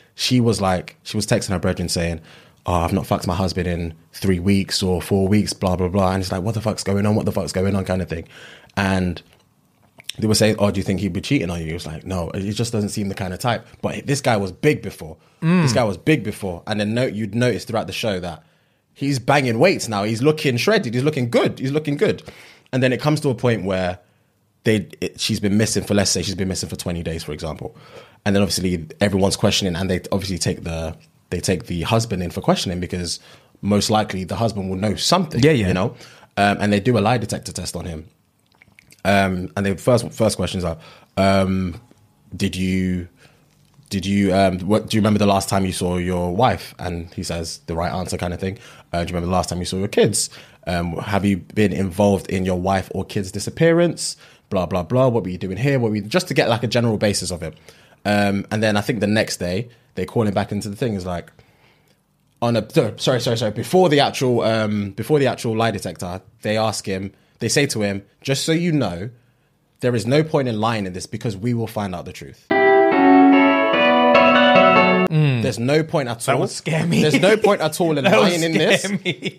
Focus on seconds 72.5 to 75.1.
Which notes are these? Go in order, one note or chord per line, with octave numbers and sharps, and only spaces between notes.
E4 G4
C#4 F#4 A4
E4 A4 C#5
B3 B4 D5
B3 C#5 E5
D5 F#5
F#3 C#5 E5
A4 C#5